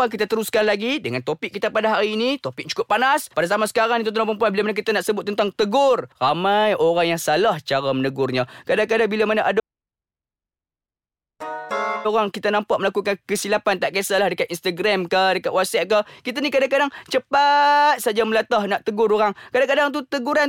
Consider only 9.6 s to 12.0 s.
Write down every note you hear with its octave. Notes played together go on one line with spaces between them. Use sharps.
D#3 D#4 F#4
G#3 A3 C#5 F5